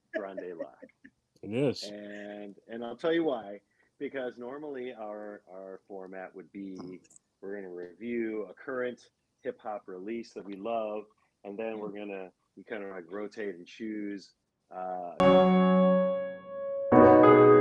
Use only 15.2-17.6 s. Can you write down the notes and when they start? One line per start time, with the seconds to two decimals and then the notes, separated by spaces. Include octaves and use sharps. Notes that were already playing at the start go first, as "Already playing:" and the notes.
Already playing: F#3 C#4 F#4 C#5
16.92 B2 B3 D#4 F#4 C#5
17.23 G#4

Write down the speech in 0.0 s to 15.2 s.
Grande Loq. it is. And and I'll tell you why. Because normally our our format would be we're gonna review a current hip hop release that we love, and then we're gonna we kind of like rotate and choose uh,